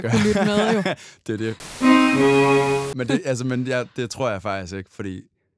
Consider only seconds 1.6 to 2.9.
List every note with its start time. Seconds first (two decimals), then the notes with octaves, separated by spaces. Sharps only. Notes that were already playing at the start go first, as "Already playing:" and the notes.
1.81 C4 D#4
2.15 C#3 C#4